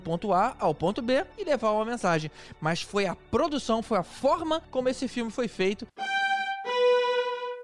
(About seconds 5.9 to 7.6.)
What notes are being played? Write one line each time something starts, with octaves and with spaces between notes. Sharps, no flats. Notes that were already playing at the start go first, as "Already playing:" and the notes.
G5
B4